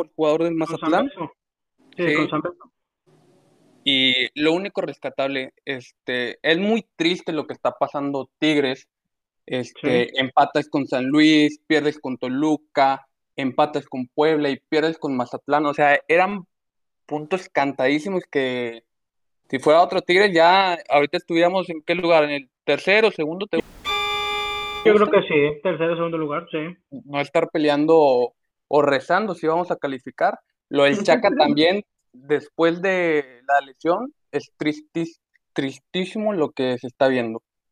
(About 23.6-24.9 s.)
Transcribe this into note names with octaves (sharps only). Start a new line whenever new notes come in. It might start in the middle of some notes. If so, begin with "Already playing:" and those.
G#4 D6